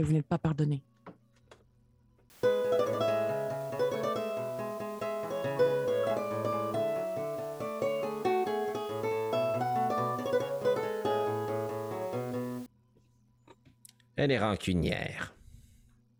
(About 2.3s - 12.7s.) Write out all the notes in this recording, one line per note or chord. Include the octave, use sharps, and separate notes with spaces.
G#3 B4
G#3
E5
D5
A2 C#5
D5
E5
G#3
C#3
C#3
C#3
B4
A3 C#5
D5
G#3 E5
B2
G#3
G#3
G#3 E5
E3
C#5
C#3
B4
G#3
A2 C#5
G#3 E5
D5
A2
D5
G#3
D3 E5
F#3
D3
D3
A3 D5
D3 C#5
A3 G#4
A3 F#4
A3 G#4
A3
G#4
A2
A4
A2
B2 E5
B2
F#5
A3
D5
B2
C#3 D5
C#5
B4
C#3 C#5
G#3 B4
A4
G#3
A2 G#4
A2
A2
A2
F#3
B2
B2